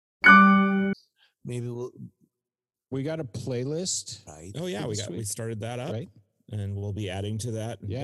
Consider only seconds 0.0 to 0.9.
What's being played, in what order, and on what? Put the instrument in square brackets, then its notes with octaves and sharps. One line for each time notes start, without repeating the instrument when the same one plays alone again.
[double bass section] G3 [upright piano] D6 F#6 C#7